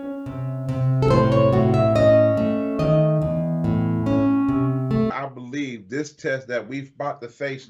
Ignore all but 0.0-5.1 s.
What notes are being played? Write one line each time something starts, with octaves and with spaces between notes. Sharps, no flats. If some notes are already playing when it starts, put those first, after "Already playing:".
Already playing: C#4
C3
C3
A4
A2 C5
C#5
A2 F#4
E5
C#4 D#5
A3
D#3 D#5
E2
A2
C#4
C3
A3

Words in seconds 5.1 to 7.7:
I believe this test that we've about to face